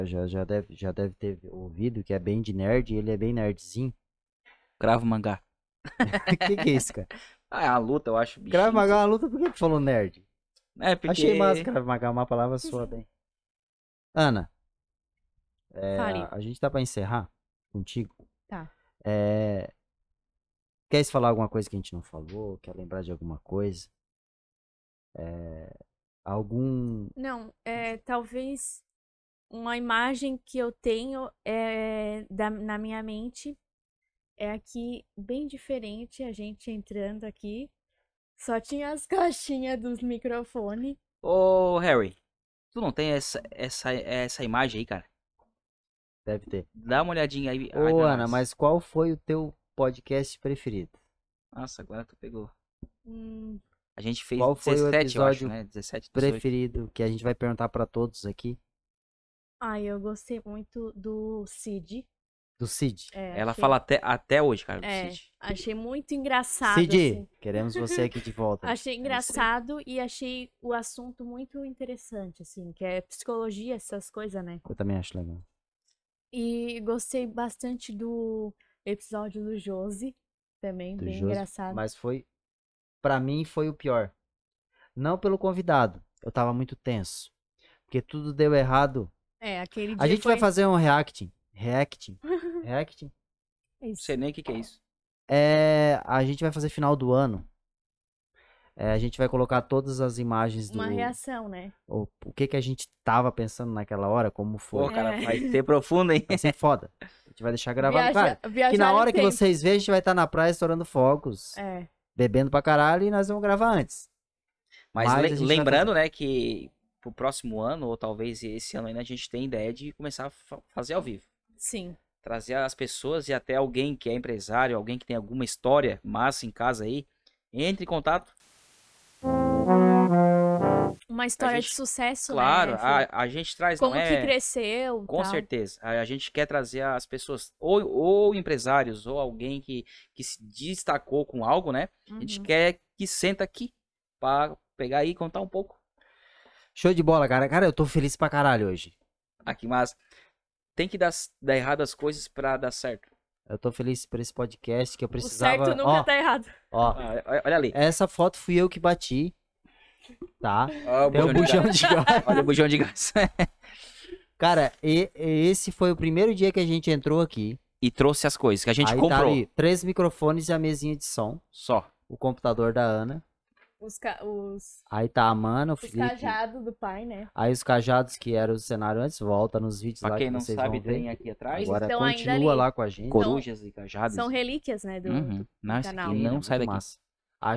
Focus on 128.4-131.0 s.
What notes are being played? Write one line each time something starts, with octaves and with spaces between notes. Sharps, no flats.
E2 A2 C4
F#3 B3
F3
F2 A#2 D3 E3 F3 G3